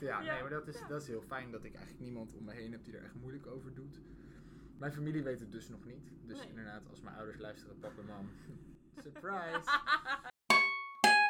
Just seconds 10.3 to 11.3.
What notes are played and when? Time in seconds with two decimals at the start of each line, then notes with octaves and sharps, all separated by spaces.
10.50 C#6
11.04 G#5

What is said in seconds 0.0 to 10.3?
Ja, nee, maar dat is, dat is heel fijn dat ik eigenlijk niemand om me heen heb die er echt moeilijk over doet. Mijn familie weet het dus nog niet. Dus inderdaad, als mijn ouders luisteren, papa en mam, surprise!